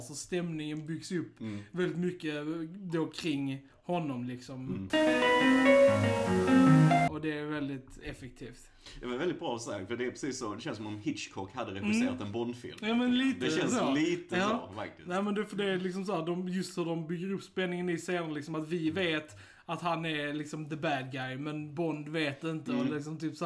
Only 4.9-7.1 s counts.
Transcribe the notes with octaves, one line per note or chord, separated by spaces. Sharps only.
D#4
B3
B4
C4
C#5
G#2
A#3
F#2
C4
D#3
F5